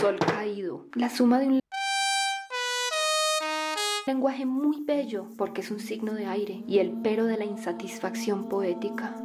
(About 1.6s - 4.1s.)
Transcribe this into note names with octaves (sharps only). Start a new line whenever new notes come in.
G5
B4
D#5
D#4
G#4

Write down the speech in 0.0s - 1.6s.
sol caído, la suma de un